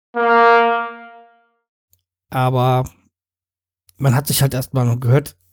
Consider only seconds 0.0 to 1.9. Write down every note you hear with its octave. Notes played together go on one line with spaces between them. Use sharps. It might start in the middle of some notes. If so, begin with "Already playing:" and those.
A#3